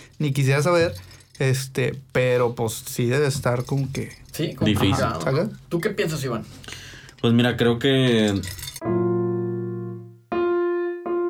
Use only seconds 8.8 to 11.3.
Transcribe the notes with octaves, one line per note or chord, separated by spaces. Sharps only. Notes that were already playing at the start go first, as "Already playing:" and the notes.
E4
A#2 F#3 F4
F4
F4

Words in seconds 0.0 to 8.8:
ni quisiera saber, este, pero pues sí debe estar como que, Sí, Difícil. complicado. ¿Sabes? ¿Tú qué piensas, Iván? Pues mira, creo que